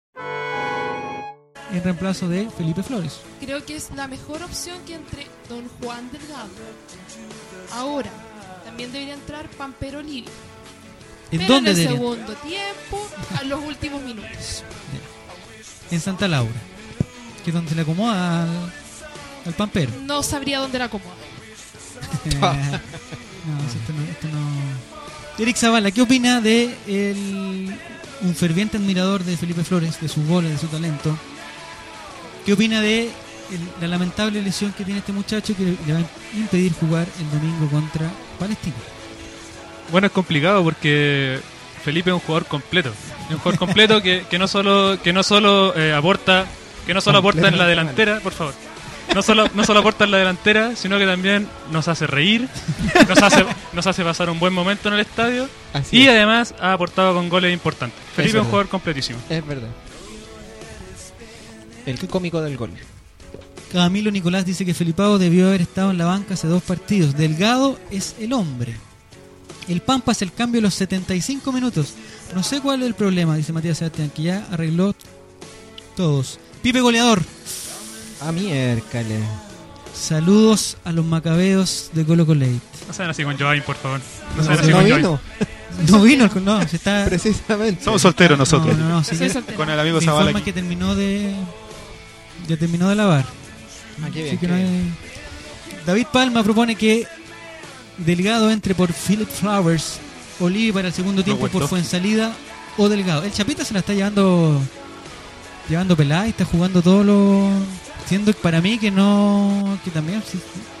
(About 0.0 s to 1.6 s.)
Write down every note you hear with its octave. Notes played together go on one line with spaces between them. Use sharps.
G2 D3 A4 B4 C#6
F2 G#2 B2 G#5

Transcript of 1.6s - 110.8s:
en reemplazo de Felipe Flores? Creo que es la mejor opción que entre Don Juan Delgado. Ahora, también debería entrar Pampero Livi. ¿En Pero dónde en el debería? segundo tiempo, a los últimos minutos. En Santa Laura. Que es donde se le acomoda al, al pampero. No sabría dónde la acomoda. No, esto no, esto no- Eric Zavala, ¿qué opina de el- un ferviente admirador de Felipe Flores, de sus goles, de su talento? ¿Qué opina de el- la lamentable lesión que tiene este muchacho que le va a impedir jugar el domingo contra Palestina? Bueno, es complicado porque Felipe es un jugador completo. Es un jugador completo que, que no solo, que no solo eh, aporta, que no solo aporta en la delantera, por favor. No solo, no solo aporta en la delantera, sino que también nos hace reír, nos hace, nos hace pasar un buen momento en el estadio Así y es. además ha aportado con goles importantes. Felipe es un jugador completísimo. Es verdad. El que cómico del gol. Camilo Nicolás dice que Felipao debió haber estado en la banca hace dos partidos. Delgado es el hombre. El Pampa es el cambio a los 75 minutos. No sé cuál es el problema, dice Matías Sebastián, que ya arregló todos. Pipe goleador. A miércoles. Saludos a los macabeos de Colo Colate. No sean así con Joaquín, por favor. No No, sean no así con vino. No vino, no, se está. Precisamente. Somos solteros nosotros. No, no, no, Soy soltero. Con el amigo me Zavala informa aquí. que terminó de. Ya terminó de lavar. Ah, qué bien, Así que qué no bien. hay- David Palma propone que Delgado entre por Philip Flowers, Olivi para el segundo tiempo por. Fuensalida o Delgado. El Chapita se la está llevando llevando pelada y está jugando todo lo siendo para mí que no que también si,